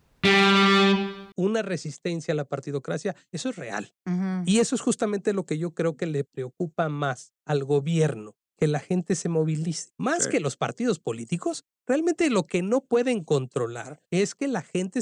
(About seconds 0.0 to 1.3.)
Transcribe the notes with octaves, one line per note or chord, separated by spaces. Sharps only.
G3